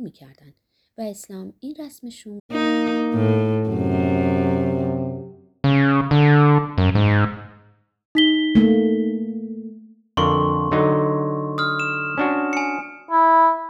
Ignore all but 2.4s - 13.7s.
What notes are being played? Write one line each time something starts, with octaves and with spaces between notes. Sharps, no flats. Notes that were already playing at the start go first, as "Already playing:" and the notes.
A#3 D#4
A2
F#2 C3
C#3
D3
F#2
G#2
D#4 B6 G7
A3 A#3
F2 D3 A#4 C6 C#6
D3 F#3 D#4
D#6 F6
E7
C#4 D4 F#4
G#5 C#7
E4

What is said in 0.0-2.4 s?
می‌کردن و اسلام این رسم شوم